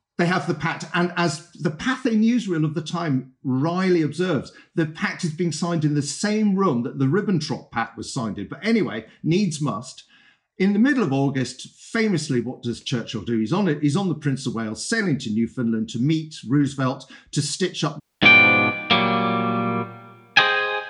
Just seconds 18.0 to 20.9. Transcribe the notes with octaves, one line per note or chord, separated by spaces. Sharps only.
G#2 B2 F3 D4 E4 G5
A#2 F#3 G3 A#3
G#4 C5 D#5 G5 G#5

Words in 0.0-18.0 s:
they have the pact. And as the Pathé newsreel of the time Riley observes, the pact is being signed in the same room that the Ribbentrop Pact was signed in. But anyway, needs must. In the middle of August, famously, what does Churchill do? He's on it. He's on the Prince of Wales, sailing to Newfoundland to meet Roosevelt to stitch up